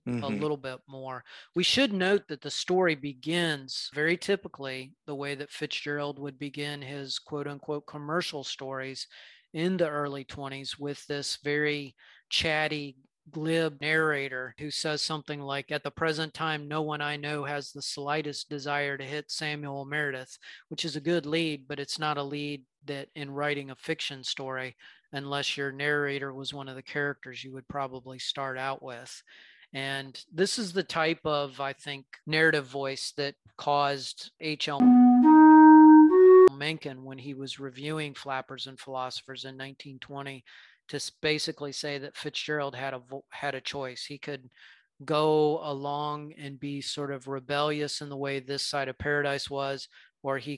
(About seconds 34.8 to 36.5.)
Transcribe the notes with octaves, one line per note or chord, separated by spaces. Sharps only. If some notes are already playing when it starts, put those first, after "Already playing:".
Already playing: B3
D#4
F#4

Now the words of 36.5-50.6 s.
Mencken, when he was reviewing Flappers and Philosophers in 1920, to basically say that Fitzgerald had a had a choice. He could go along and be sort of rebellious in the way this side of paradise was, or he